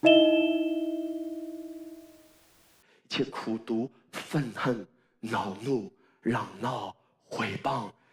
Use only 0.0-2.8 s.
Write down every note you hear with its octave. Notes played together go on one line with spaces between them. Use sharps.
D#4 E4 D#5 E5 E7 G7